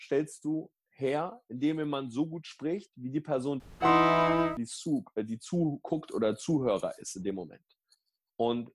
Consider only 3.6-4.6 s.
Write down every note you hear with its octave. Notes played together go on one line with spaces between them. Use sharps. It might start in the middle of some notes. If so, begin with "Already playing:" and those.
E3 D#4 E4 F#5 C6